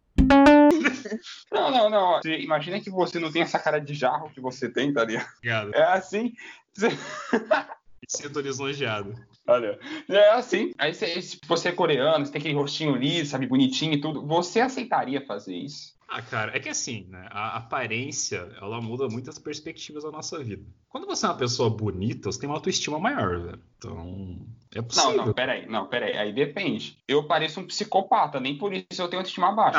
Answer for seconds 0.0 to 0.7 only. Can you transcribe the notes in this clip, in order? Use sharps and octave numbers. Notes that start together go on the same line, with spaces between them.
C4
C#4
D4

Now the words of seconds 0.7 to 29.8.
Não, não, não. Você imagina que você não tem essa cara de jarro que você tem, tá ligado? Obrigado. É assim. Você... Sinto lisonjeado. Olha, é assim. Aí você, se você é coreano, você tem aquele rostinho liso, sabe, bonitinho e tudo. Você aceitaria fazer isso? Ah, cara, é que assim, né? A aparência, ela muda muitas perspectivas da nossa vida. Quando você é uma pessoa bonita, você tem uma autoestima maior, velho. Então, é Não, possível. não, peraí, não, peraí. Aí depende. Eu pareço um psicopata, nem por isso eu tenho autoestima baixa.